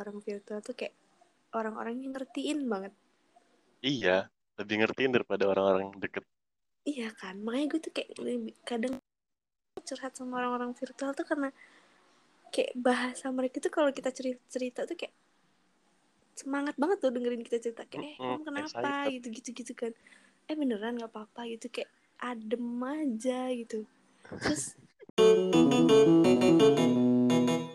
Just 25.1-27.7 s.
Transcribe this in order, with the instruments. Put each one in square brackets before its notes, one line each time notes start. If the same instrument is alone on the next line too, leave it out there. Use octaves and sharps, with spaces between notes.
[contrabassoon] F#3 [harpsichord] A3
[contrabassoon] F#3
[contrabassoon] E3 [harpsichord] B3
[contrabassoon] C#3
[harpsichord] B3
[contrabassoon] E3
[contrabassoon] C#3 [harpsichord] A3
[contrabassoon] E3
[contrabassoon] B2 [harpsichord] F#3
[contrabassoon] B2
[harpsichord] F#3
[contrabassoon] E3
[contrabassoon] C#3 [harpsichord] A3
[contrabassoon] B2 [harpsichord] E3
[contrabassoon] B2
[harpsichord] E3
E3